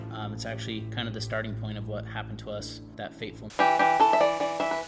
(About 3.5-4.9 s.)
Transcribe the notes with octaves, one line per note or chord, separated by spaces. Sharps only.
E3 G4
E3 G4
E3 A4
E5
E3 D5
E3 D5
E3 E5
B4